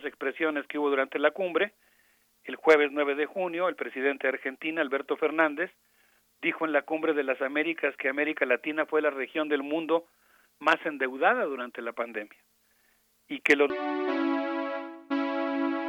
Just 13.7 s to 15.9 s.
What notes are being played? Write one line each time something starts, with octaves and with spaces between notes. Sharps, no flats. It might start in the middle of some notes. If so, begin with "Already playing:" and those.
Already playing: D4 F#4
C#4 E4
C#4 E4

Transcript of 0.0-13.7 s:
expresiones que hubo durante la cumbre. El jueves 9 de junio, el presidente de Argentina, Alberto Fernández, dijo en la cumbre de las Américas que América Latina fue la región del mundo más endeudada durante la pandemia y que los